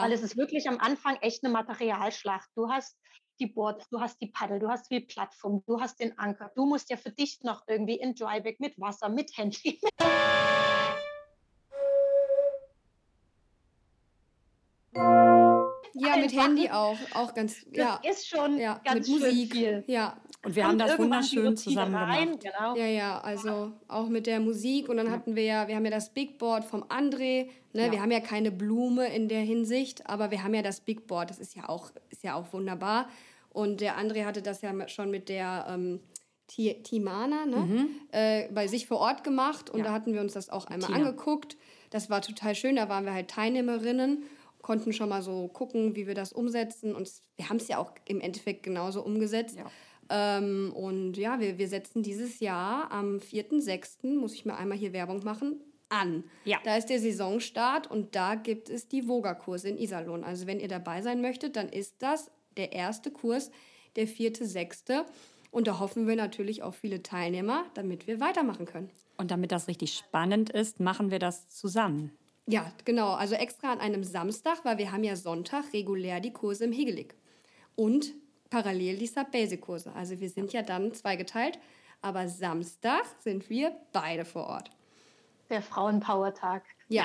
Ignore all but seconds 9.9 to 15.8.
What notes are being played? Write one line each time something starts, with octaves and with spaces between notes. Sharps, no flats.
G#3 A3 E4 C#5 D5
C#5
A#2 A#3 F4 C5 C6 E6